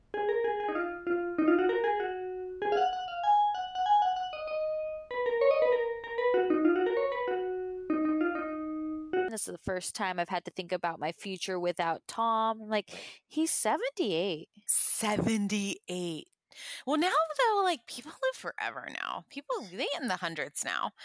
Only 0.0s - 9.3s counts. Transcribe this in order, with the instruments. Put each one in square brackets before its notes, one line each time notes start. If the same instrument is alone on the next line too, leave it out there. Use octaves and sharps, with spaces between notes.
[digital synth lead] G#4
A#4
G#4
G#4
D#4
F4
F4
D#4
F4
F#4
A#4
G#4
F#4
G#4
F5
F#5
F#5
F5
G#5
F#5
F#5
G#5
F#5
F#5
D#5
D#5
B4
A#4
C#5
D#5
B4
A#4
A#4
B4
F#4
D#4
F4
F#4
A#4
C#5
B4
F#4
D#4
D#4
F4
D#4
F#4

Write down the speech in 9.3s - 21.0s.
This is the first time I've had to think about my future without Tom. Like he's 78. 78. Well, now though, like people live forever now. People they in the hundreds now.